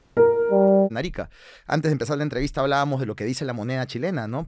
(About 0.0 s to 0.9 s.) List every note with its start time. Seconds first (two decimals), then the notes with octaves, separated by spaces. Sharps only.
0.17 A#4
0.51 G3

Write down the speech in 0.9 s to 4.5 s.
en Arica. Antes de empezar la entrevista hablábamos de lo que dice la moneda chilena, ¿no?